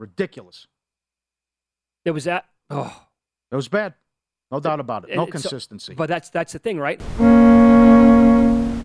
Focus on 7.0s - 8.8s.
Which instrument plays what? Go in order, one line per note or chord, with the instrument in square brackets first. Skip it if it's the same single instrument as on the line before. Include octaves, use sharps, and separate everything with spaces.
[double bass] A#3 C#4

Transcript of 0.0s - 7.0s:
ridiculous. It was that. Oh, It was bad. No doubt about it. No And so- consistency. but that's that's the thing, right?